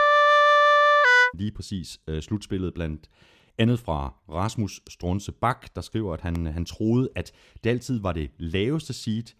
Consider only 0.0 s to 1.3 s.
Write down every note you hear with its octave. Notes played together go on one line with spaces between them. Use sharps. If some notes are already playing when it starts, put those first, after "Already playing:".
Already playing: D5
B4